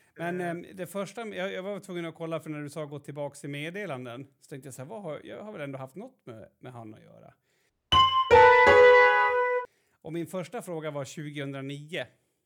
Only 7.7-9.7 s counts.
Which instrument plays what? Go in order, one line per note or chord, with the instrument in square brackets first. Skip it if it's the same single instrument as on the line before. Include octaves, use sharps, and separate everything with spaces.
[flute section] C6 [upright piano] F#7
[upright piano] A#4 A5 [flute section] B4
[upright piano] G#4 C#5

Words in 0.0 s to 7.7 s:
Men eh, det första, jag, jag var tvungen att kolla för när du sa gå tillbaka till meddelanden så tänkte jag så här, vad har, jag har väl ändå haft något med, med han att göra.